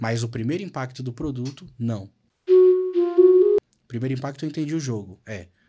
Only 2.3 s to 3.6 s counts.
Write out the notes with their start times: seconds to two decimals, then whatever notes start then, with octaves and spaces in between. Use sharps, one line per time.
2.48 F#4
2.94 F4
3.17 F#4
3.42 G#4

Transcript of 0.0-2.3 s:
Mas o primeiro impacto do produto, não.